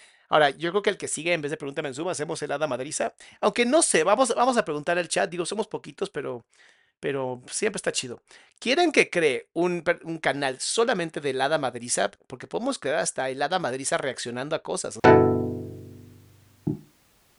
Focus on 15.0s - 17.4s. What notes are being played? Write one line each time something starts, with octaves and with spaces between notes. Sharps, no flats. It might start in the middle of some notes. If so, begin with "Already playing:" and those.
G1 B2 E4 A4 F#5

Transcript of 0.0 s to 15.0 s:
Ahora, yo creo que el que sigue, en vez de Pregúntame en Zoom, hacemos el Hada Madriza. Aunque no sé, vamos, vamos a preguntar al chat. Digo, somos poquitos, pero, pero siempre está chido. ¿Quieren que cree un, canal solamente del Hada Madriza? Porque podemos crear hasta el Hada Madriza reaccionando a cosas.